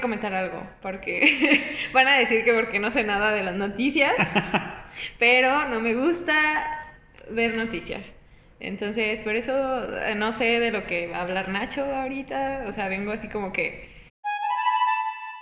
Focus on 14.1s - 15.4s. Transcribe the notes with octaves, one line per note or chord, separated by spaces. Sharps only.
G#5
A5
B5
A5
B5
A5
B5
A5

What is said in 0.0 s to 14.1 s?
comentar algo, porque van a decir que porque no sé nada de las noticias, pero no me gusta ver noticias. Entonces, por eso eh, no sé de lo que va a hablar Nacho ahorita, o sea, vengo así como que